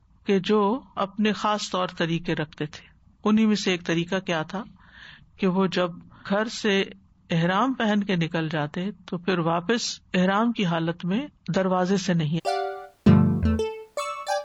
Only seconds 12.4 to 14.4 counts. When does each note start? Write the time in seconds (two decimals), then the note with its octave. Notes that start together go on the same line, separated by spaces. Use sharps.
12.45 G4 D5 F5 F#5
13.06 G2 B2 D3 F3 G3 A3
13.43 E2 A3
13.59 A4
13.97 D5 C#6 E6
14.27 D5 G5 G#5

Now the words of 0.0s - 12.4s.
کہ جو اپنے خاص طور طریقے رکھتے تھے۔ انہیں میں سے ایک طریقہ کیا تھا کہ وہ جب گھر سے احرام پہن کے نکل جاتے تو پھر واپس احرام کی حالت میں دروازے سے نہیں